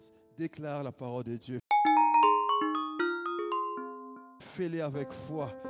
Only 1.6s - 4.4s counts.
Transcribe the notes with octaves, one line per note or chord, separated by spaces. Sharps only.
G#5
D#4 G#5
A#5
A#5
G#4 C6
C#6
D#4
D#6
F4 F6
D#6
G#4
C6
C4
C4